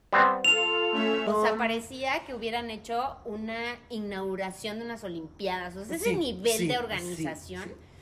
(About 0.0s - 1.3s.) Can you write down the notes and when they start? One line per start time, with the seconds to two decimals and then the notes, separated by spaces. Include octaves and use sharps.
0.13 G3 B3 C4
0.44 F4 A4 F7
0.93 A3 C#4 E5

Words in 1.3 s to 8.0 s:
O sea, parecía que hubieran hecho una inauguración de unas Olimpiadas. O sea, ese nivel sí, de organización. sí.